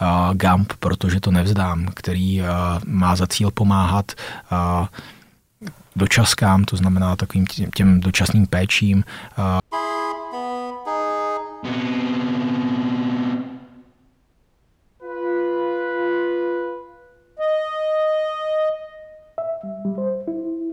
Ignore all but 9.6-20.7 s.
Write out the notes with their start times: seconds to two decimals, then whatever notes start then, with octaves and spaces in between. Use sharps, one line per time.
9.72 E4 G#4 B5 C6
10.32 B3 B5
10.86 D#4 G#4
11.64 C3 B3
15.03 F4 B4
17.39 D#5
19.38 E5
19.63 G3
19.85 G3
19.98 C5
20.28 E4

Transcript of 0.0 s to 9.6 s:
GAMP, protože to nevzdám, který uh, má za cíl pomáhat uh, dočaskám, to znamená takovým těm dočasným péčím,